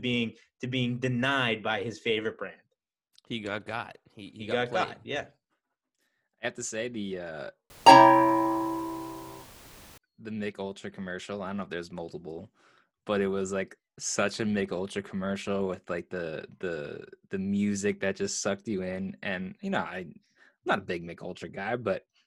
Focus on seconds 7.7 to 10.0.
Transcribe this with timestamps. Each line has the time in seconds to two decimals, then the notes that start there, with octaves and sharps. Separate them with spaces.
7.86 C3 E4 C#5 G5 A#5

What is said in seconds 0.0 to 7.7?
being to being denied by his favorite brand. He got got. He he, He got, got got. Yeah. I have to say the uh